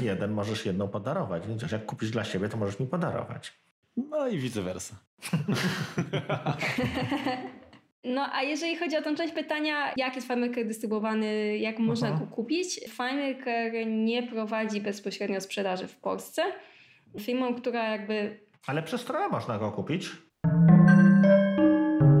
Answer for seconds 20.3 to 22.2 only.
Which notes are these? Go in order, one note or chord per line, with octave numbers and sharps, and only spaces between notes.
E3
G3
G6
D5
D#4
D3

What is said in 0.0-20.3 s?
jeden, możesz jedną podarować. Więc jak kupisz dla siebie, to możesz mi podarować. No i vice versa. No a jeżeli chodzi o tą część pytania, jak jest FileMaker dystrybuowany, jak można go kupić? FileMaker nie prowadzi bezpośrednio sprzedaży w Polsce. Firmą, która jakby... Ale przez stronę można go kupić?